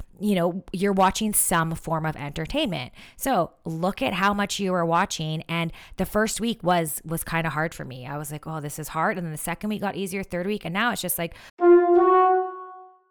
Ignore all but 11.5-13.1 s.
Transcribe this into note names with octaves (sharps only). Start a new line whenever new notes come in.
F4
F#4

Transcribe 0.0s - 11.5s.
you know, you're watching some form of entertainment. So look at how much you are watching. And the first week was was kind of hard for me. I was like, oh, this is hard. And then the second week got easier, third week, and now it's just like,